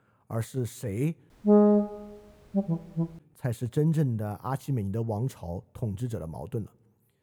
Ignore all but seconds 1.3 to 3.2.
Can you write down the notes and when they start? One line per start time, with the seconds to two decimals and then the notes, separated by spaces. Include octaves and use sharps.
1.45 G#3
2.54 G3
2.67 E3
2.96 E3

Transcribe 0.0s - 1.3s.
而是谁